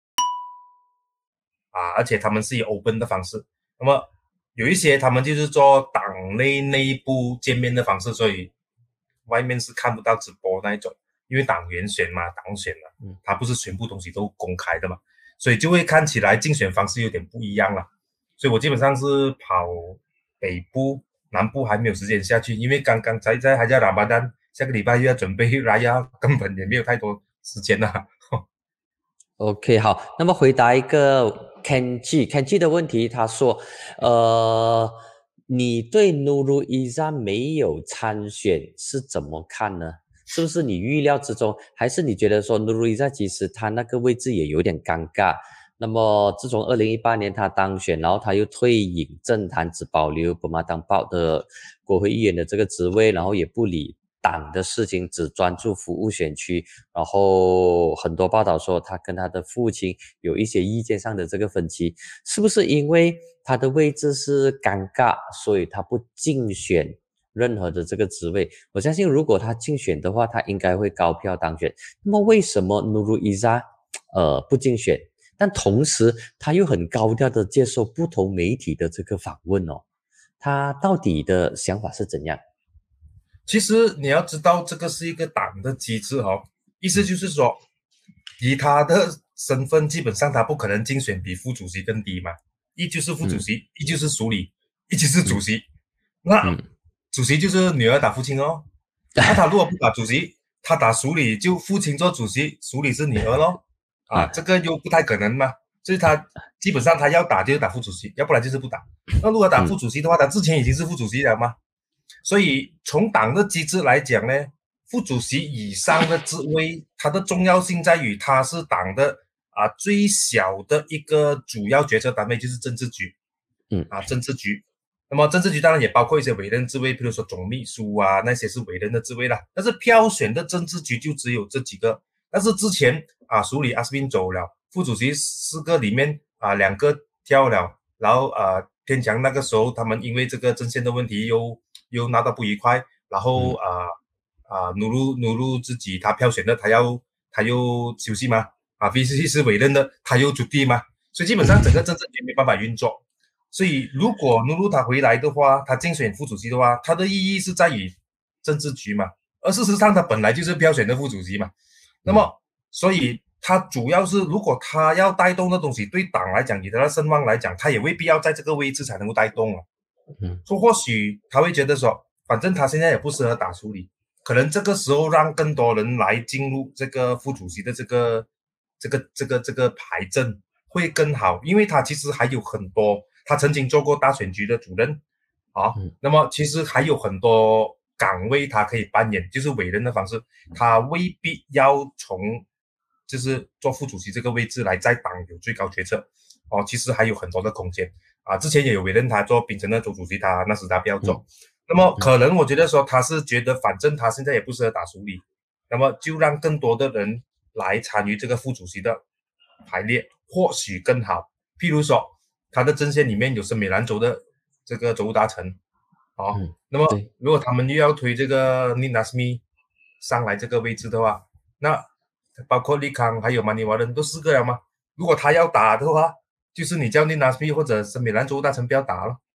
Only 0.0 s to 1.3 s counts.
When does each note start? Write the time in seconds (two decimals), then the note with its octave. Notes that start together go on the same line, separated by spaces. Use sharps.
0.18 B5